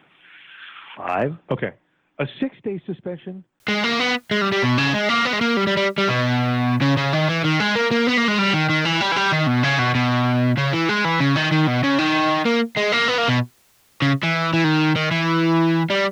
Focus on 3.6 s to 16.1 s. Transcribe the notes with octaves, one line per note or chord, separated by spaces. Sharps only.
G#3
A#3
B3
G#3
G3
G3
B2
C#3
G#3
A#3
B3
G#3
A#3
G3
G3
G3
G3
B2
C#3
C#3
D#3
E3
D#3
G#3
A#3
A#3
B3
A#3
G#3
G3
D#3
D#3
E3
G3
E3
G3
D#3
B2
C#3
B2
B2
C#3
E3
G#3
E3
C#3
D#3
D#3
B2
C#3
D#3
A#3
G#3
A#3
B3
A#3
B2
C#3
E3
E3
D#3
D#3
E3
G3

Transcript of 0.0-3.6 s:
Five. Okay, a six-day suspension,